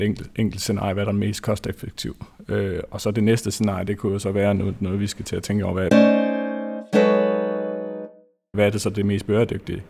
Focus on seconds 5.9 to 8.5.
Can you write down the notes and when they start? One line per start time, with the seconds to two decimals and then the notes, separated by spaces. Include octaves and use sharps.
5.91 A3 C#4 D#4 C5 D5
6.93 F#3 G#3 D#4 A4 B4 C#5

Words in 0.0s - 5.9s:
enkelt, enkelt scenarie, hvad der er mest kosteffektivt. Øh, og så det næste scenarie, det kunne jo så være noget, noget vi skal til at tænke over, hvad,